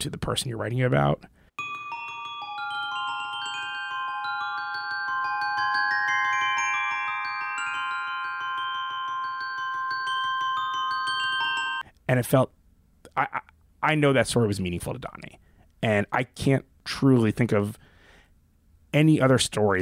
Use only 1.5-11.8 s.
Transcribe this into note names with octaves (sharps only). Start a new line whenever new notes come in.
D6 D#7
D6
A#5
D6
D6
G#5
F6
G7
F6
G7
C6 F7
A#5 F7
A#5 F7
G7
G6 F7
D#7
G6 F7
G6
C6
G#5
F6
D6
G6
G6
G6
C6
G#5
G6
C6 G#6
G6 G#6
G6 A#6
C6 C7
C6
D7
C6
A#5 D7
D6
A#5
D#6
G6
A#5
F6 F7
D#7
C6 F7
F6
C6
G6
C6
C6 G7
C6
C6
C6
G6
G6
C6
C6
G6
C6 G7
C6
C6
D#6
C6
G6
G6 G7
G6 F7
G7
A#5 F7
A#5 F7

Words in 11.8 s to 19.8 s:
and it felt. I I, I know that story was meaningful to Donny, and I can't truly think of any other story